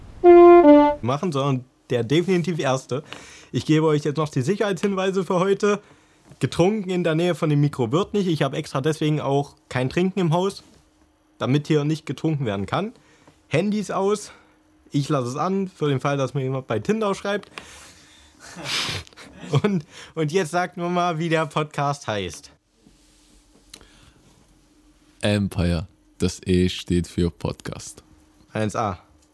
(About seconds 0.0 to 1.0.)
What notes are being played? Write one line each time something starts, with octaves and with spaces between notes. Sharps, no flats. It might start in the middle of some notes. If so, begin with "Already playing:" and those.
F4
D4